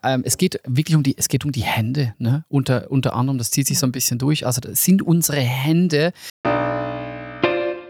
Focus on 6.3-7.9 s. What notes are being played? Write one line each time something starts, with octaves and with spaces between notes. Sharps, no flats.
B1 D4
F4 C5 D5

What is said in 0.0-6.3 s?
Ähm, es geht wirklich um die, es geht um die Hände, ne? Unter, unter anderem, das zieht sich so ein bisschen durch. Also das sind unsere Hände,